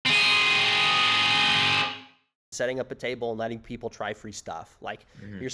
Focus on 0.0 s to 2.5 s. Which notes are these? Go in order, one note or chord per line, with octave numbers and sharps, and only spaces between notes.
C4 G#4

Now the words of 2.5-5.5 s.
setting up a table and letting people try free stuff. Like here's